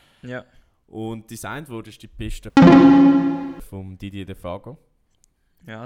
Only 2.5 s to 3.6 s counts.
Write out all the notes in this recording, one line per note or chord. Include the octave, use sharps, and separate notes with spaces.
C#4
F3
F4
C#4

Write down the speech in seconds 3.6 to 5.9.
von Didier de Fago, ja